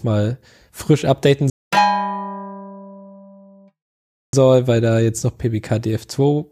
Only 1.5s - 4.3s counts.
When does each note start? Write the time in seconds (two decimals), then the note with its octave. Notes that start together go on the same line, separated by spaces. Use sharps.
1.72 G3 D#5 G#5